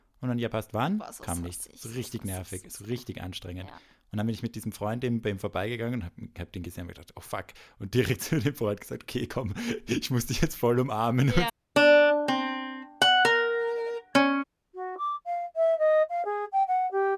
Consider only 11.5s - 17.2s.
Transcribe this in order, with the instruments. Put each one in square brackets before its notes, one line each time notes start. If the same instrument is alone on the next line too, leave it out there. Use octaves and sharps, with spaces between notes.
[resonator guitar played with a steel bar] D4
C4
F#5
A#4
C#4
[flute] F#4
D6
F5
E5
D#5
F5
G#4
G5
F#5
G4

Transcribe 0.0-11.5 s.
Und dann, ja, passt wann? Boah, so Kam nichts. So richtig nervig, so richtig anstrengend. Ja. Und dann bin ich mit diesem Freund eben bei ihm vorbeigegangen und habe hab den gesehen und gedacht, oh fuck. Und direkt zu dem Freund gesagt, okay, komm, ich muss dich jetzt voll umarmen und Ja.